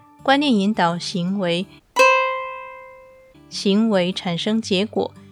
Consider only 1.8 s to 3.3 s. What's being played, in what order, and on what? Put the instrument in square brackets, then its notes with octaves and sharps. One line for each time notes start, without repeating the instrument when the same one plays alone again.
[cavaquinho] C5 B5